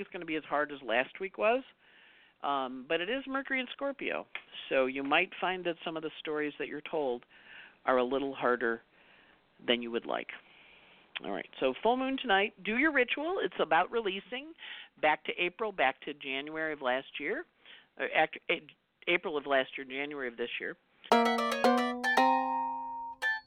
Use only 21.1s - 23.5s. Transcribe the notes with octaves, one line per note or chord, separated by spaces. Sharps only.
A#3 D5 E5
E5 F#5
D5 E5
C#5 D#5
B3 C5 D5
D5 E5
G5 A5
C4 G#5 A#5
G5 A5